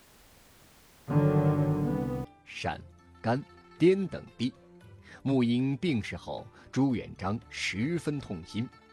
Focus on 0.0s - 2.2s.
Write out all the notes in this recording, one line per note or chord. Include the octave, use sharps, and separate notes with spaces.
G1 D3 D#3 F#3
C2 B3